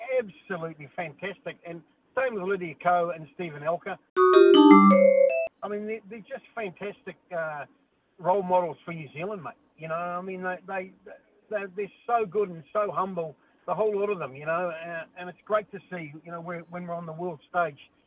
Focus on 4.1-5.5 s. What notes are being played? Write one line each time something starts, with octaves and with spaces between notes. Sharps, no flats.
F#4 C#6 D#6
F4 G4 D#5
D4 D#4 G4 A5
G3 D6 E6
C5 C#5
E5